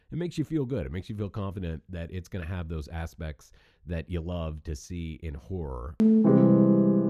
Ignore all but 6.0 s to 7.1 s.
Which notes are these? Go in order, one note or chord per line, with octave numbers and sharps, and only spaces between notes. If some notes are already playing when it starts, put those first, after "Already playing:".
Already playing: A3
C3 E3 G3 G#3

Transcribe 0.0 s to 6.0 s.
It makes you feel good. It makes you feel confident that it's going to have those aspects that you love to see in horror.